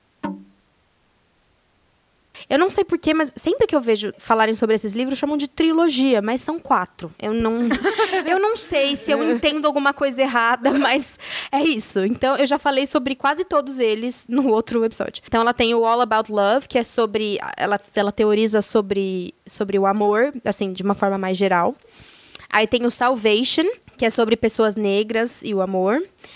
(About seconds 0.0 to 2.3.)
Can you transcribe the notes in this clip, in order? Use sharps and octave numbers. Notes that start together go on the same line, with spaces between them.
F#3 G3 D4 D#4 F4